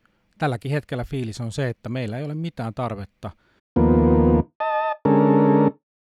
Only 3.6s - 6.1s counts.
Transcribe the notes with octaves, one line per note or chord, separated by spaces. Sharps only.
D#2 F3 A#3 B3
D#5 A5
D3 G#3 C#4 A4 A#4